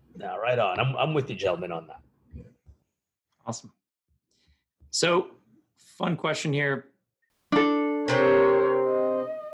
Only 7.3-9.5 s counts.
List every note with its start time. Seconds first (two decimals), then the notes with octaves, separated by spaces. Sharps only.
7.52 D4 A4
8.08 C3 C4 A#4 C5 C#5
8.87 D#5